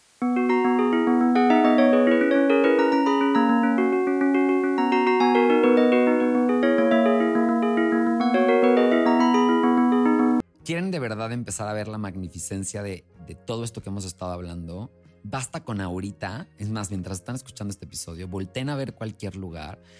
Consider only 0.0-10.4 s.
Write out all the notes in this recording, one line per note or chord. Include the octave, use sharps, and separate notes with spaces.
B3
F#4
F#4 A#5
B3
G#4
E4
B3
B3
G#4 F#5
D#4 E5
B3 D#5
B3 C#5
G#4 B4
E4 B4
C#4
C#4 C#5
G#4 A#4
E4 B4
C#4 A#5
C#4 A#5
G#4 B5
C#4
A#3 A#5
A#3
C#4
F#4
F#4
C#4
C#4
F#4
F#4
C#4
B3 A#5
F#4 A#5
F#4 A#5
B3 G#5
F#4 A#4
D#4 A#4
B3 B4
B3 D#5
F#4 B4
D#4
B3 B4
B3
G#4
E4 C#5
A#3 C#5
A#3 E5
G#4
E4
A#3
A#3
G#4
E4
A#3
A#3
B3 F#5
F#4 C#5
F#4 A#4
B3 B4
G#4 D#5
E4 E5
B3 A#5
B3 B5
G#4 B5
E4
B3
B3
G#4
D#4
B3